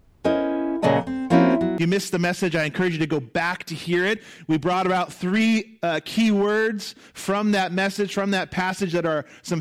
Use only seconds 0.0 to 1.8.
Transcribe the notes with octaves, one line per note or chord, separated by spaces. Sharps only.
C#4 E4 A#4 C5 D#5
A#2 C#3 F#3 D5 D#5 A5
C4
F3 A#3 C4 C#4 E4 F#4
F#3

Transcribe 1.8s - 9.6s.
you missed the message, I encourage you to go back to hear it. We brought about three uh, key words from that message, from that passage that are some